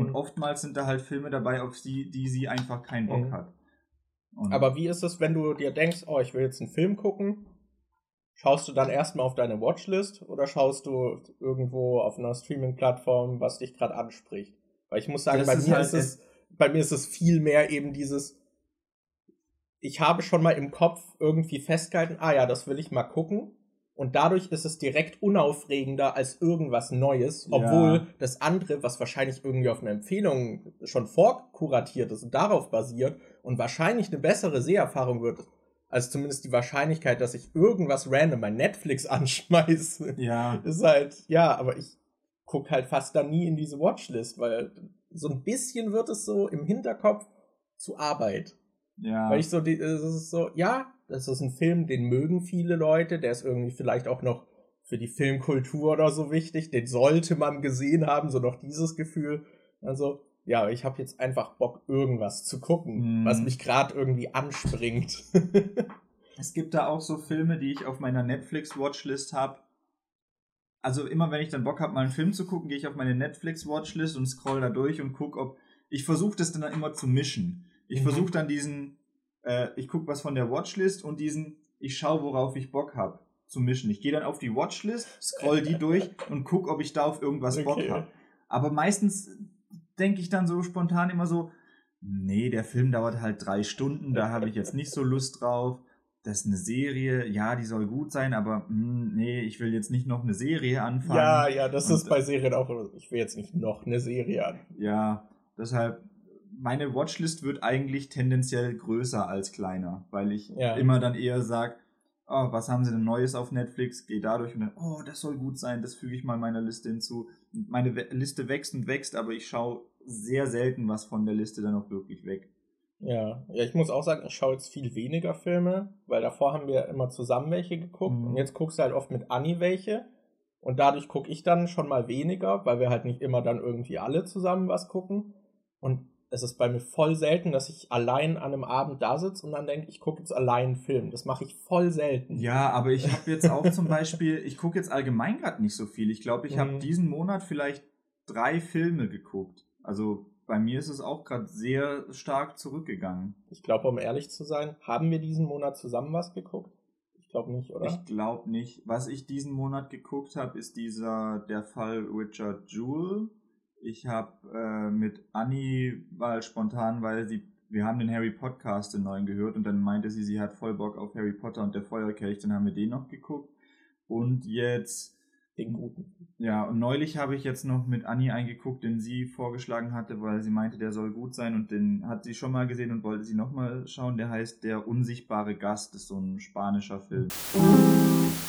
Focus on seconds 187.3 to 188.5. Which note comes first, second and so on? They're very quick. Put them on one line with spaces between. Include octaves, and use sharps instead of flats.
G3 E3 G4 G#3 C4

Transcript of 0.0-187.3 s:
Und oftmals sind da halt Filme dabei, auf die, die sie einfach keinen Bock mhm. hat. Und Aber wie ist es, wenn du dir denkst, oh, ich will jetzt einen Film gucken? Schaust du dann erstmal auf deine Watchlist oder schaust du irgendwo auf einer Streaming-Plattform, was dich gerade anspricht? Weil ich muss sagen, bei mir, halt ist es, bei mir ist es viel mehr eben dieses, ich habe schon mal im Kopf irgendwie festgehalten, ah ja, das will ich mal gucken. Und dadurch ist es direkt unaufregender als irgendwas Neues, obwohl ja. das andere, was wahrscheinlich irgendwie auf eine Empfehlung schon vorkuratiert ist und darauf basiert und wahrscheinlich eine bessere Seherfahrung wird, als zumindest die Wahrscheinlichkeit, dass ich irgendwas random bei Netflix anschmeiße. Ja. Ist halt, ja, aber ich guck halt fast da nie in diese Watchlist, weil so ein bisschen wird es so im Hinterkopf zu Arbeit. Ja. Weil ich so, die, es ist so, ja, das ist ein Film, den mögen viele Leute, der ist irgendwie vielleicht auch noch für die Filmkultur oder so wichtig, den sollte man gesehen haben, so noch dieses Gefühl. Also, ja, ich habe jetzt einfach Bock, irgendwas zu gucken, mm. was mich gerade irgendwie anspringt. es gibt da auch so Filme, die ich auf meiner Netflix-Watchlist habe. Also immer wenn ich dann Bock habe, mal einen Film zu gucken, gehe ich auf meine Netflix-Watchlist und scroll da durch und gucke, ob. Ich versuche das dann immer zu mischen. Ich mhm. versuche dann diesen äh, ich gucke was von der Watchlist und diesen, ich schaue, worauf ich Bock habe, zu mischen. Ich gehe dann auf die Watchlist, scroll die durch und guck, ob ich da auf irgendwas okay. Bock habe. Aber meistens denke ich dann so spontan immer so, nee, der Film dauert halt drei Stunden, da habe ich jetzt nicht so Lust drauf. Das ist eine Serie, ja, die soll gut sein, aber mh, hm, nee, ich will jetzt nicht noch eine Serie anfangen. Ja, ja, das und, ist bei Serien auch, ich will jetzt nicht noch eine Serie an. Ja, deshalb meine Watchlist wird eigentlich tendenziell größer als kleiner, weil ich ja. immer dann eher sage, oh, was haben sie denn Neues auf Netflix? Gehe dadurch und dann, oh, das soll gut sein, das füge ich mal meiner Liste hinzu. Meine Liste wächst und wächst, aber ich schaue sehr selten was von der Liste dann auch wirklich weg. Ja, ja, ich muss auch sagen, ich schaue jetzt viel weniger Filme, weil davor haben wir immer zusammen welche geguckt Mhm. und jetzt guckst du halt oft mit Anni welche und dadurch gucke ich dann schon mal weniger, weil wir halt nicht immer dann irgendwie alle zusammen was gucken und es ist bei mir voll selten, dass ich allein an einem Abend da sitze und dann denke, ich gucke jetzt allein einen Film. Das mache ich voll selten. Ja, aber ich habe jetzt auch zum Beispiel, ich gucke jetzt allgemein gerade nicht so viel. Ich glaube, ich habe Mhm. diesen Monat vielleicht drei Filme geguckt. Also bei mir ist es auch gerade sehr stark zurückgegangen. Ich glaube, um ehrlich zu sein, haben wir diesen Monat zusammen was geguckt? Ich glaube nicht, oder? Ich glaube nicht. Was ich diesen Monat geguckt habe, ist dieser der Fall Richard Jewell. Ich habe äh, mit Annie mal spontan, weil sie wir haben den Harry Podcast den neuen gehört und dann meinte sie, sie hat voll Bock auf Harry Potter und der Feuerkelch, dann haben wir den noch geguckt. Und jetzt Den guten. Ja, und neulich habe ich jetzt noch mit Anni eingeguckt, den sie vorgeschlagen hatte, weil sie meinte, der soll gut sein und den hat sie schon mal gesehen und wollte sie nochmal schauen. Der heißt Der unsichtbare Gast, ist so ein spanischer Film.